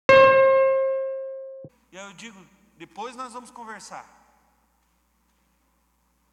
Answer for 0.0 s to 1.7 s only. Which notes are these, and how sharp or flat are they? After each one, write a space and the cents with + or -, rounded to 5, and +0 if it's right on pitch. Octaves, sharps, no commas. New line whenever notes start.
C5 +35